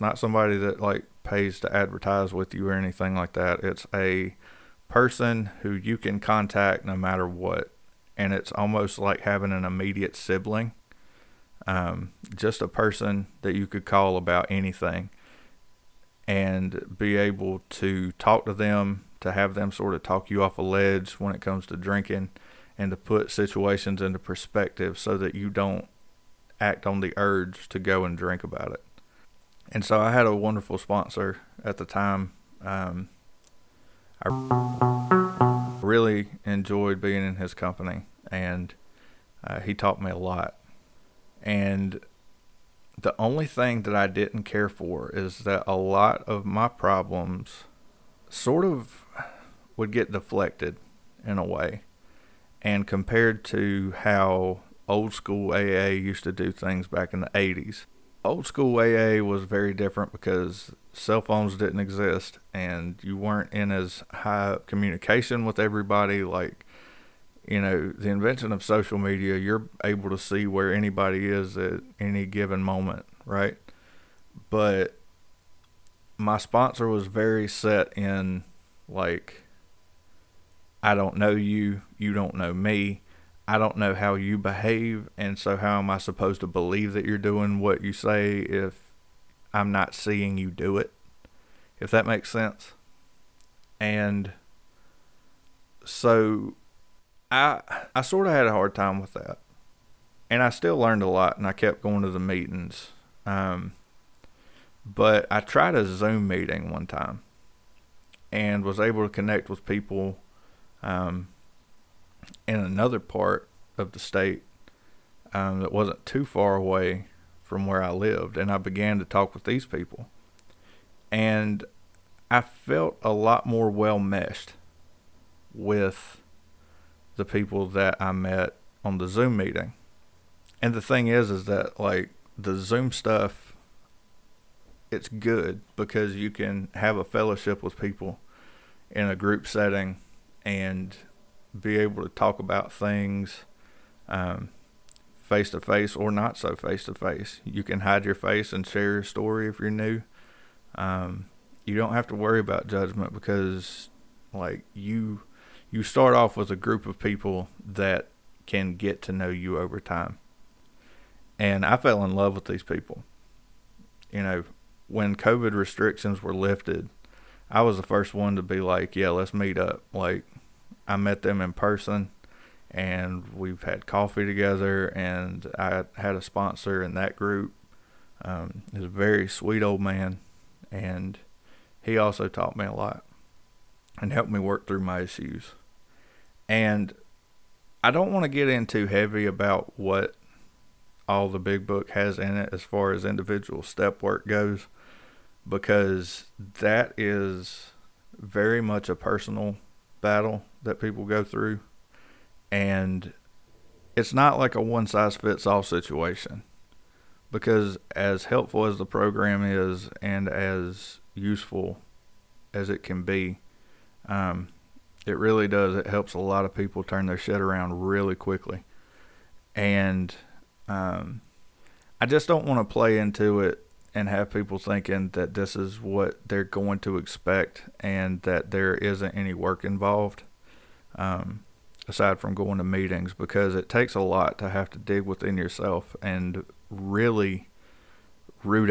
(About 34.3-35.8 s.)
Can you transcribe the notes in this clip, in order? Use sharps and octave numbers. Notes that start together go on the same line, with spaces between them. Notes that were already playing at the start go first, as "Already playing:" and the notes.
Already playing: C3
B2
B2
F#3
B2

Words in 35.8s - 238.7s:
really enjoyed being in his company, and uh, he taught me a lot. And the only thing that I didn't care for is that a lot of my problems sort of would get deflected in a way. And compared to how old school AA used to do things back in the 80s, old school AA was very different because cell phones didn't exist and you weren't in as high communication with everybody. Like you know the invention of social media you're able to see where anybody is at any given moment right? But my sponsor was very set in like I don't know you, you don't know me. I don't know how you behave, and so how am I supposed to believe that you're doing what you say if I'm not seeing you do it? If that makes sense. And so I I sort of had a hard time with that. And I still learned a lot and I kept going to the meetings. Um, but I tried a Zoom meeting one time and was able to connect with people um, in another part of the state um, that wasn't too far away from where I lived. And I began to talk with these people. And I felt a lot more well meshed with the people that I met on the Zoom meeting. And the thing is, is that like the Zoom stuff it's good because you can have a fellowship with people in a group setting and be able to talk about things face to face or not so face to face. You can hide your face and share your story if you're new. Um, you don't have to worry about judgment because like you you start off with a group of people that can get to know you over time. And I fell in love with these people. You know, when COVID restrictions were lifted, I was the first one to be like, yeah, let's meet up. Like, I met them in person and we've had coffee together and I had a sponsor in that group. Um, he's a very sweet old man and he also taught me a lot and helped me work through my issues. And I don't want to get in too heavy about what all the big book has in it as far as individual step work goes because that is very much a personal battle that people go through. And it's not like a one size fits all situation. Because as helpful as the program is and as useful as it can be, um, it really does. It helps a lot of people turn their shit around really quickly. And um, I just don't want to play into it and have people thinking that this is what they're going to expect and that there isn't any work involved um, aside from going to meetings because it takes a lot to have to dig within yourself and really root